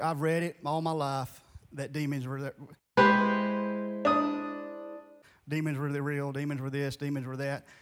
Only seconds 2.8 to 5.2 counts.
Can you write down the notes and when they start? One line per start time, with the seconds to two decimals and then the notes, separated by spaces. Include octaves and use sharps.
2.97 G#3 E4 G4 B4 C5
4.05 D4 D#6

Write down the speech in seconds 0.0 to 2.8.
I've read it all my life that demons were that,